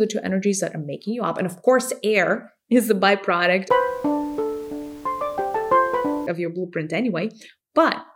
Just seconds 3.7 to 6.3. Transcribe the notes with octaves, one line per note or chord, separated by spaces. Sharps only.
B4 C5 B5
D4
A4
D4
A4 C5 C6
D5 D6
G4 C5 G5
A4 A5
F4 C5 C6
B4 B5
D4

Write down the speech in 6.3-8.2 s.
of your blueprint anyway. But